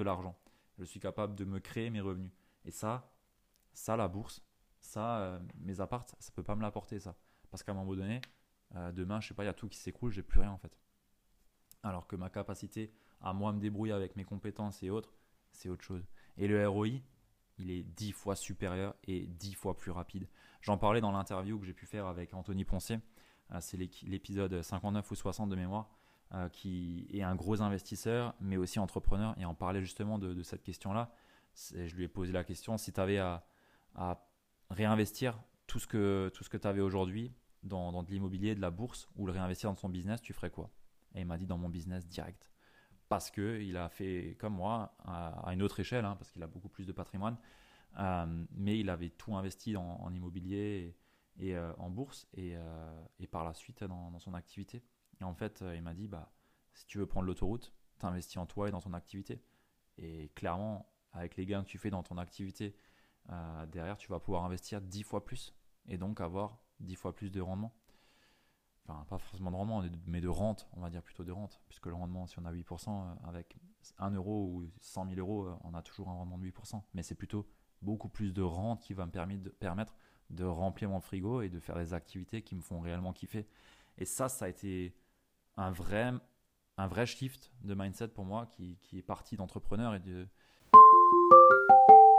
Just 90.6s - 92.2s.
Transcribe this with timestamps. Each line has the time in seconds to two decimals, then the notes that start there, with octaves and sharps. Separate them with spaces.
90.73 A4 C6
90.93 F4
91.12 F4
91.31 C5 D6
91.50 G4 F6
91.69 C5 G5
91.88 A4 G5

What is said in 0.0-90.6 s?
l'argent. Je suis capable de me créer mes revenus. Et ça, ça, la bourse, ça, euh, mes appartes, ça peut pas me l'apporter ça. Parce qu'à un moment donné, euh, demain, je sais pas, il y a tout qui s'écroule, j'ai plus rien en fait. Alors que ma capacité à moi me débrouiller avec mes compétences et autres, c'est autre chose. Et le ROI, il est dix fois supérieur et dix fois plus rapide. J'en parlais dans l'interview que j'ai pu faire avec Anthony Poncier. Euh, c'est l'épisode 59 ou 60 de mémoire, euh, qui est un gros investisseur, mais aussi entrepreneur. Et en parlait justement de, cette question-là. Je lui ai posé la question si tu avais à, réinvestir tout ce que, tout ce que tu avais aujourd'hui dans, dans de l'immobilier, de la bourse, ou le réinvestir dans son business, tu ferais quoi? Et il m'a dit dans mon business direct parce qu'il a fait comme moi à, une autre échelle, hein, parce qu'il a beaucoup plus de patrimoine, euh, mais il avait tout investi en, immobilier et, euh, en bourse euh, et, par la suite dans, son activité. Et en fait, il m'a dit, bah, si tu veux prendre l'autoroute, tu investis en toi et dans ton activité. Et clairement, avec les gains que tu fais dans ton activité, derrière, tu vas pouvoir investir 10 fois plus et donc avoir 10 fois plus de rendement pas forcément de rendement, mais de rente, on va dire plutôt de rente, puisque le rendement, si on a 8%, euh, avec 1 euro ou 100 000 euros, euh, on a toujours un rendement de 8%, mais c'est plutôt beaucoup plus de rente qui va me permettre de, remplir mon frigo et de faire des activités qui me font réellement kiffer. Et ça, ça a été un vrai, un vrai shift de mindset pour moi qui, est parti d'entrepreneur et de,